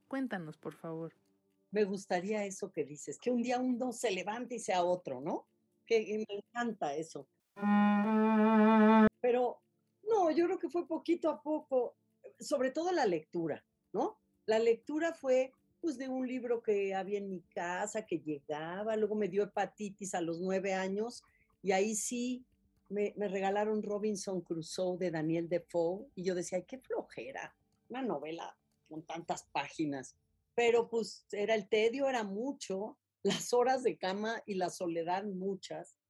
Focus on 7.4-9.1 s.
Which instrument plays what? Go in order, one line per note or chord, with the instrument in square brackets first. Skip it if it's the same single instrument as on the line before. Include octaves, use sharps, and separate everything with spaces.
[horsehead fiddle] G#3
A3